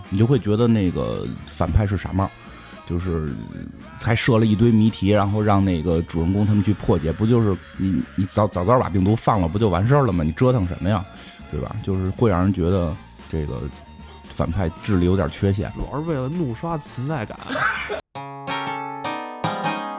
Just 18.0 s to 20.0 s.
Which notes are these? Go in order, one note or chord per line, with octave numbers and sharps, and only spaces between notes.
C#3
C#4 G4 A4 A#4
A4
B3 D#4 D5
F3 G3 G#3 B3 D5
G#3 C#4 D#4 G#4 G5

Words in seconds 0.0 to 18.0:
你就会觉得那个反派是傻帽，就是还设了一堆谜题，然后让那个主人公他们去破解，不就是你你早早早把病毒放了，不就完事儿了吗？你折腾什么呀，对吧？就是会让人觉得这个反派智力有点缺陷。主要是为了怒刷存在感。